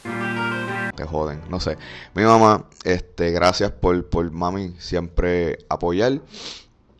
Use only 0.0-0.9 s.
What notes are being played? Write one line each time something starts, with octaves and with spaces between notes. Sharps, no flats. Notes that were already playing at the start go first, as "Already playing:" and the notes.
A#2 G3 F4
G4
A#4
C5
A#2 G3 G4